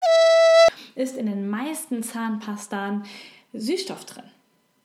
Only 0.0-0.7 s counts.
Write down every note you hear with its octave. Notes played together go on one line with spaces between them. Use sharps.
F#5
E5